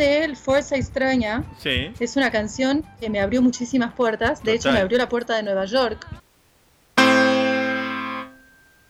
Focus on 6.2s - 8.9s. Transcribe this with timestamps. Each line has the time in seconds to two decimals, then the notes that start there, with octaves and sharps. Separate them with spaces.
6.97 A2 C4 C5 G6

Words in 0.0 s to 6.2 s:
de él, Fuerza Extraña, es una canción que me abrió muchísimas puertas. De hecho, me abrió la puerta de Nueva York.